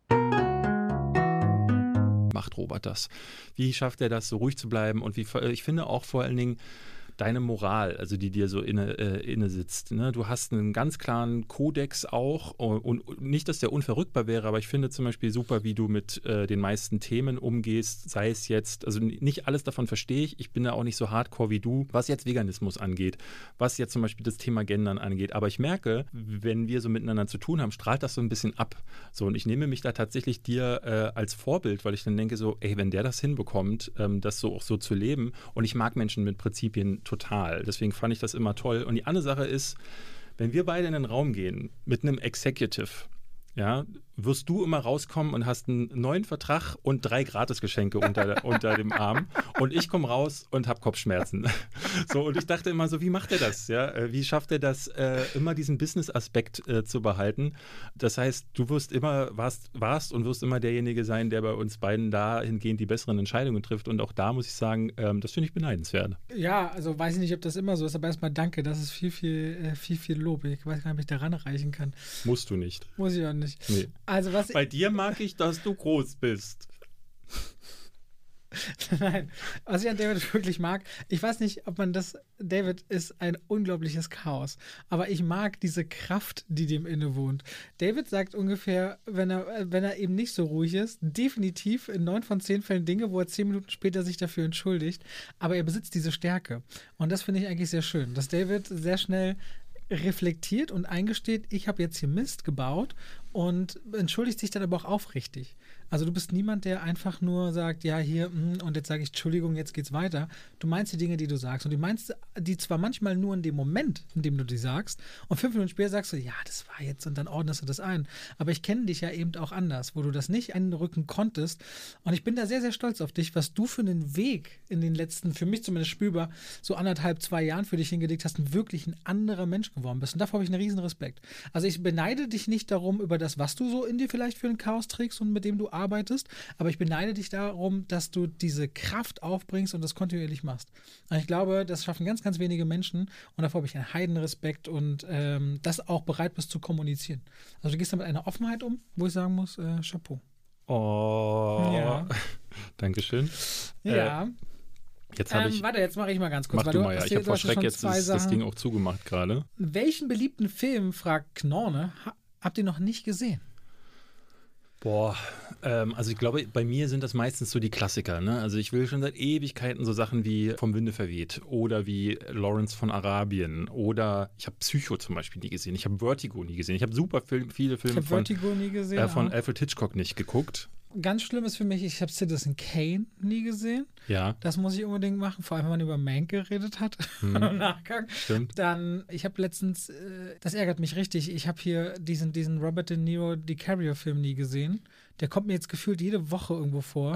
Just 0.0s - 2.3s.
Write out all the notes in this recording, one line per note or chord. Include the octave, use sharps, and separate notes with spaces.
B2 A#4
G#4
C#2 F#4
G#3
C#2
E3 F#4
G#2
B3
G#2